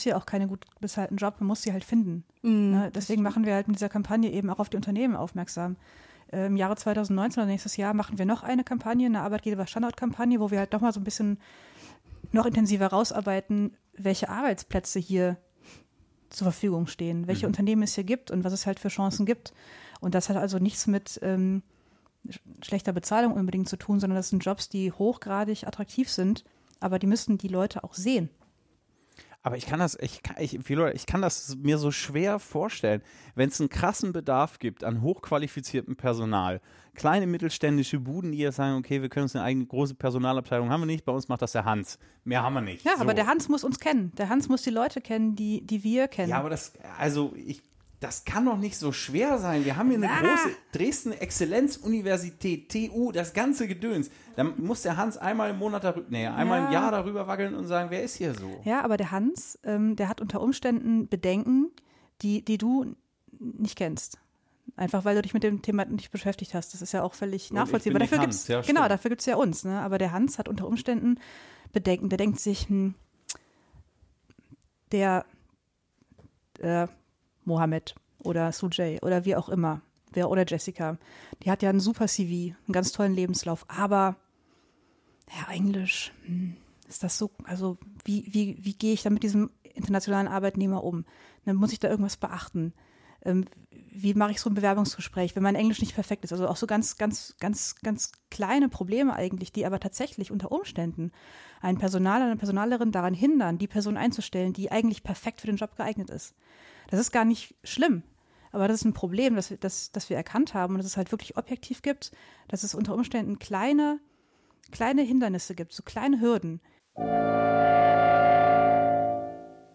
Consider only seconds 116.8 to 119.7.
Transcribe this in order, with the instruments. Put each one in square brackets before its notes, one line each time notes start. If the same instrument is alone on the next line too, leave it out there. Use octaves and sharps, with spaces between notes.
[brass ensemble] A1 F2 A2 D5 F5 F#5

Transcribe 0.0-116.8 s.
hier auch keine gut bezahlten Job, man muss sie halt finden. Mm, ne? Deswegen machen wir halt mit dieser Kampagne eben auch auf die Unternehmen aufmerksam. Äh, Im Jahre 2019 oder nächstes Jahr machen wir noch eine Kampagne, eine Arbeitgeber-Standortkampagne, wo wir halt nochmal so ein bisschen noch intensiver rausarbeiten, welche Arbeitsplätze hier zur Verfügung stehen, welche mhm. Unternehmen es hier gibt und was es halt für Chancen gibt. Und das hat also nichts mit ähm, schlechter Bezahlung unbedingt zu tun, sondern das sind Jobs, die hochgradig attraktiv sind aber die müssen die Leute auch sehen. Aber ich kann das, ich kann, ich, ich kann das mir so schwer vorstellen, wenn es einen krassen Bedarf gibt an hochqualifiziertem Personal, kleine mittelständische Buden, die jetzt sagen, okay, wir können uns eine eigene große Personalabteilung haben wir nicht, bei uns macht das der Hans. Mehr haben wir nicht. Ja, so. aber der Hans muss uns kennen. Der Hans muss die Leute kennen, die, die wir kennen. Ja, aber das, also ich das kann doch nicht so schwer sein. Wir haben hier eine ah. große Dresden Exzellenzuniversität, TU, das ganze Gedöns. Da muss der Hans einmal im Monat darüber, nee, einmal ja. im Jahr darüber wackeln und sagen, wer ist hier so? Ja, aber der Hans, ähm, der hat unter Umständen Bedenken, die, die du nicht kennst. Einfach weil du dich mit dem Thema nicht beschäftigt hast. Das ist ja auch völlig und nachvollziehbar. Dafür Hans, gibt's, ja, genau, dafür gibt's ja uns. Ne? Aber der Hans hat unter Umständen Bedenken. Der denkt sich, hm, der äh, Mohammed oder Sujay oder wie auch immer, wer oder Jessica, die hat ja einen super CV, einen ganz tollen Lebenslauf, aber ja, Englisch, hm, ist das so, also wie, wie, wie gehe ich da mit diesem internationalen Arbeitnehmer um? Dann muss ich da irgendwas beachten. Ähm, wie mache ich so ein Bewerbungsgespräch, wenn mein Englisch nicht perfekt ist? Also auch so ganz, ganz, ganz, ganz kleine Probleme eigentlich, die aber tatsächlich unter Umständen einen Personaler, eine Personalerin daran hindern, die Person einzustellen, die eigentlich perfekt für den Job geeignet ist. Das ist gar nicht schlimm. Aber das ist ein Problem, das, das, das wir erkannt haben und dass es halt wirklich objektiv gibt, dass es unter Umständen kleine, kleine Hindernisse gibt, so kleine Hürden,